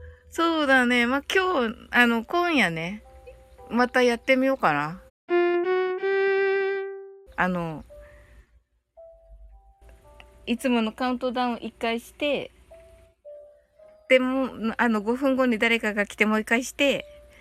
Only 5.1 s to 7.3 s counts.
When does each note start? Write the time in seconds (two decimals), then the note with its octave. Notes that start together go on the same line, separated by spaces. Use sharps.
5.30 F4
5.66 F#4
6.01 G4